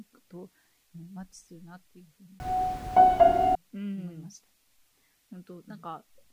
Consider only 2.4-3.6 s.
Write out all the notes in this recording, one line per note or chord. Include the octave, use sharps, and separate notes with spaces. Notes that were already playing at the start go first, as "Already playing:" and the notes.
Already playing: F#5
F#5
F5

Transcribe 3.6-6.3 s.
ううに思いまんした。本当なんか、